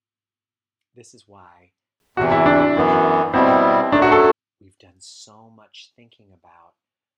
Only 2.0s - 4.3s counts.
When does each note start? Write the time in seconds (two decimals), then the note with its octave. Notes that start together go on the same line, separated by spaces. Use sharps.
2.17 E2 C3 E3 F#4
2.31 E4
2.46 D4
2.76 F#2 E3 B3
3.34 B2 G3 B3 C4 E4
3.92 F#2 F#3 A3 D4
4.02 F#4
4.12 A4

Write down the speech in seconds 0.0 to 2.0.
This is why